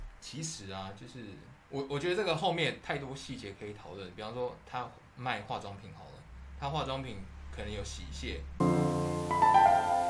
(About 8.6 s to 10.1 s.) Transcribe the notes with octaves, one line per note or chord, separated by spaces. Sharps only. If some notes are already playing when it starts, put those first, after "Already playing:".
Already playing: F2 D3 F3 C6
B5
A5
G5
F5